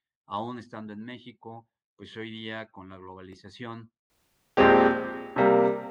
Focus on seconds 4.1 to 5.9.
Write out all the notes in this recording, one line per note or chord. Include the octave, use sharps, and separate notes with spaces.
A#1 A#2 G#3 C4 G4
C3 G3 A#3